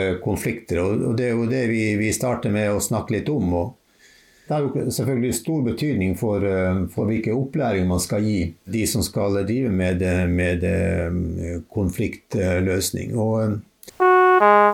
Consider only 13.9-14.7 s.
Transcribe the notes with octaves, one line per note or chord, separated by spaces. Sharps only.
F#4
G#3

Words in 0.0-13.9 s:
konflikter. Og det er jo det vi, vi starter med å snakke litt om. og det har jo selvfølgelig stor betydning for, eh, for hvilken opplæring man skal gi de som skal drive med, med eh, konfliktløsning. Og eh,